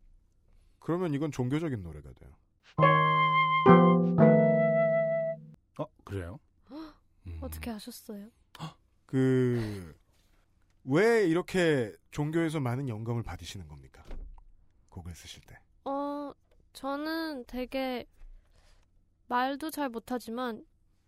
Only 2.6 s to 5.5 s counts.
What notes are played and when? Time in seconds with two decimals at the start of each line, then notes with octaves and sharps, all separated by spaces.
2.78 D#3 C#5 C6
3.66 F3 B3 G4
4.18 D#3 A3 B4 E5